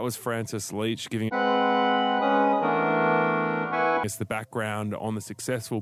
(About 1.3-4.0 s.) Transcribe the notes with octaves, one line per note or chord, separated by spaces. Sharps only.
G#3 C4 B4 F#5 B5 F#6
G#3 C#4 B4 D#6
E3 A3 B3 D4 A#4
E4 B4 E5 F#5 G#5 C#6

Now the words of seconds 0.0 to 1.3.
was Francis Leach giving